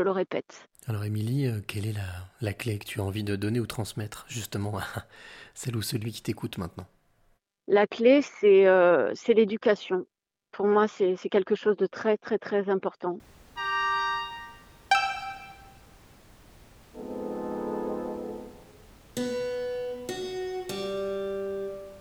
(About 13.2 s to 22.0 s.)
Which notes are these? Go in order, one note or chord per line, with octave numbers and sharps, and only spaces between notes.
G4 A#5
G5 E6
F2 G#3 B3 C4 D#4 A4
B3
F#4
G3